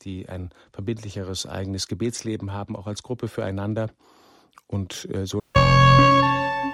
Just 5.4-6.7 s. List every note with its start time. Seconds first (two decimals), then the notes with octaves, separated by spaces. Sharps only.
5.56 F1 C#5
5.99 C#4
6.23 A5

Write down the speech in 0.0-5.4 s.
die ein verbindlicheres eigenes Gebetsleben haben, auch als Gruppe füreinander und äh, so